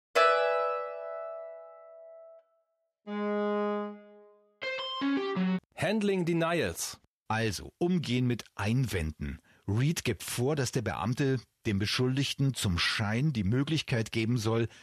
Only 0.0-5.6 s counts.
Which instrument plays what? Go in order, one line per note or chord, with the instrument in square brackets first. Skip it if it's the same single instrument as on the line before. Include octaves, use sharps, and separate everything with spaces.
[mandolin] B4 D5 E5 G#5
[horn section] G#3
[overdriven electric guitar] C5
C6
C#4
G4
F#3